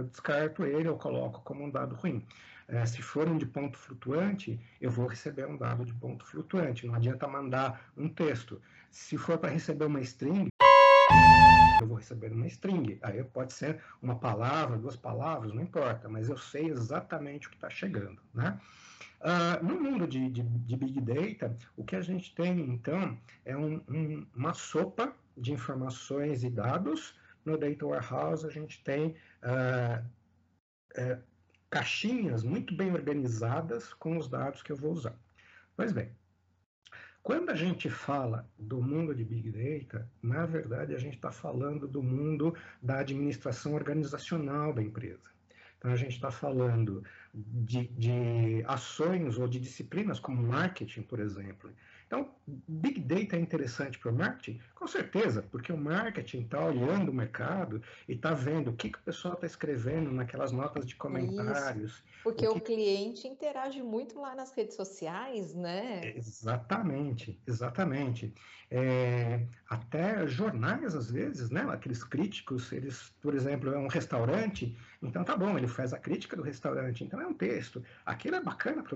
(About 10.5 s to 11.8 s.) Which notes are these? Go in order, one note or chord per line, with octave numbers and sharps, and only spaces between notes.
C#5 B5 C6
G#1 E2 A5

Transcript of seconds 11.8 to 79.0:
eu vou receber uma string. Aí pode ser uma palavra, duas palavras, não importa, mas eu sei exatamente o que está chegando, né? Uh, no mundo de, de, de, Big Data, o que a gente tem, então, é um, um, uma sopa de informações e dados. No Data Warehouse, a gente tem uh, caixinhas muito bem organizadas com os dados que eu vou usar. Pois bem, quando a gente fala do mundo de Big Data, na verdade, a gente está falando do mundo da administração organizacional da empresa. Então, a gente está falando de, de, ações ou de disciplinas como marketing, por exemplo. Então, Big Data é interessante para o marketing? Com certeza, porque o marketing está olhando o mercado e está vendo o que, que o pessoal está escrevendo naquelas notas de comentários. Isso, porque o, que... o, cliente interage muito lá nas redes sociais, né? Exatamente, exatamente. É, até jornais, às vezes, né? Aqueles críticos, eles, por exemplo, é um restaurante, então tá bom, ele faz a crítica do restaurante, então é um texto. Aquilo é bacana para